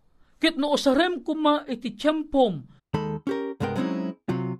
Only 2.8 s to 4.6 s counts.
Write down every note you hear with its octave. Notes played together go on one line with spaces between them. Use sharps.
D#2 D#3 G#3 A4 B5
C#4 G4 A#4
C2 G2 G#3 B3 A#4 G5
F#3 G#3 C4 C#4 D#4 E4
C3 F#3 F4